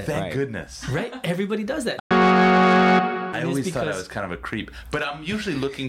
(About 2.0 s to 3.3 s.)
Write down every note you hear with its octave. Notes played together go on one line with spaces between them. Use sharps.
F#3 A#3 F#4 G#4 C#5